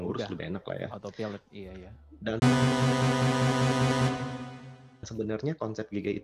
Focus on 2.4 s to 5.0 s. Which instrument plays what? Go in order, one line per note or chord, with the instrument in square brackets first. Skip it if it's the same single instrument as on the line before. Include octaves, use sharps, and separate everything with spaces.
[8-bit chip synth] C3 B3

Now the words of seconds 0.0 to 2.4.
ya ngurus lebih enak lah ya. Autopilot, iya ya. Dan